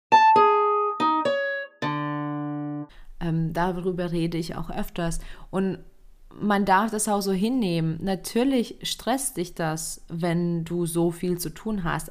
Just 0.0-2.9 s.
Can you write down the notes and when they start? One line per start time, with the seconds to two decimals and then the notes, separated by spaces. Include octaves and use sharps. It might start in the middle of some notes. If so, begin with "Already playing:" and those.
0.12 A5
0.36 G#4
1.00 D#4
1.25 C#5
1.82 D3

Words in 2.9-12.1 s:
Ähm, darüber rede ich auch öfters. Und man darf das auch so hinnehmen. Natürlich stresst dich das, wenn du so viel zu tun hast.